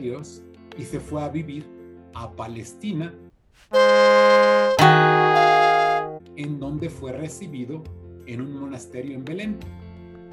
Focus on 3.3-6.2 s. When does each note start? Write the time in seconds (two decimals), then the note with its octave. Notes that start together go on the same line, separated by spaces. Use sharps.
3.73 G#3 C5
4.79 D#3 F#4 G#4
5.35 F5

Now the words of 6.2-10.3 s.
en donde fue recibido en un monasterio en Belén.